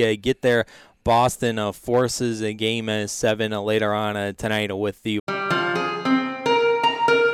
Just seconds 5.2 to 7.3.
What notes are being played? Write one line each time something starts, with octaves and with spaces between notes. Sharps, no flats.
G3
F3
G#4
C4
A#4
A#5
A#4